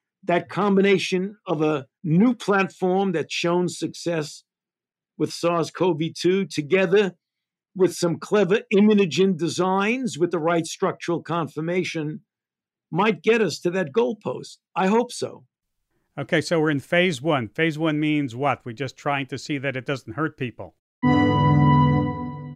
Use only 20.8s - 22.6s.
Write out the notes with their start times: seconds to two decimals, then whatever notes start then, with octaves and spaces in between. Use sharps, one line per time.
21.02 E2 G#2 D3 B3 B5